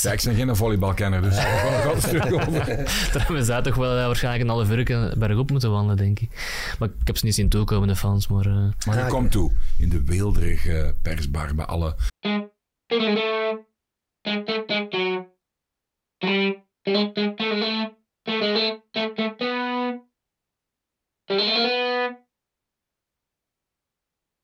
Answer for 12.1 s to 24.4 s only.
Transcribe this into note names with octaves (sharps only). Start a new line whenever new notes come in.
G#3
A#3
A3
G#3
A3
G#3
A3
G#3
F#3
F#3
G3
G3
G#3
G#3
A3
G#3
A3
A3
G#3
A3
A3
A3
B3
G3
G#3
A3
A#3
B3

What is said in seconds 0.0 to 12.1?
Ja, ik ben geen volleybalkenner, dus daar gaan we een stuk over. Daar hebben zij toch wel eh, waarschijnlijk een half uur bergop moeten wandelen, denk ik. Maar ik heb ze niet zien toekomen, de fans. Maar eh, Maar je Ja, komt toe in de weelderige persbar met alle